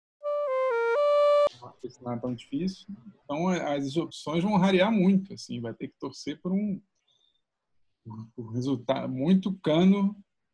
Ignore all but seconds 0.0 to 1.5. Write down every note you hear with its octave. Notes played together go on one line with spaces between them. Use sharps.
D5
C5
A#4
D5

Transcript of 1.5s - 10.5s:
Esse não é tão difícil. Então, as opções vão rarear muito, assim, vai ter que torcer por um, por resultado muito cano